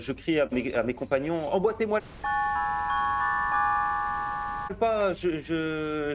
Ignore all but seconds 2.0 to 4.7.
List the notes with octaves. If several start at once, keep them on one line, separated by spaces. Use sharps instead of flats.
G#5 C#6 F#6 A6
G#5 B5 E6 G#6
G#5 C#6 F#6 G#6
G#6
B5 D6 F#6 A6
G#5 D6 F#6 G#6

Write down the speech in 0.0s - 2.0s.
je crie à mes, compagnons emboîtez-moi